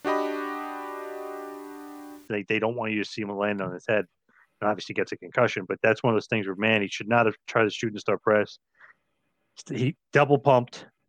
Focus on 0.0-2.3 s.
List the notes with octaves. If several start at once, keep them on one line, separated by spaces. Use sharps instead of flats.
D4 F#4 G4 D#5 B5